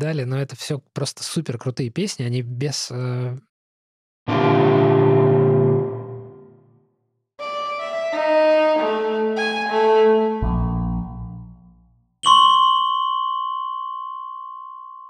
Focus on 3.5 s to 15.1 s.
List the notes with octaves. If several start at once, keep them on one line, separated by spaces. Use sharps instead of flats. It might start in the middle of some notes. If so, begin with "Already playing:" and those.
A#2 D3 A#3 F4 G4
D5
E5
D#4
A3
G#5
A3
A#1
C6 C#6 F#7 G7